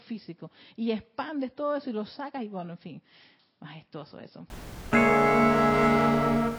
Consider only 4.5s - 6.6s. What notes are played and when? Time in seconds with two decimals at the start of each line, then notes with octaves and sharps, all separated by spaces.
4.93 D3 G#3 A#3 G#4 C#5 E5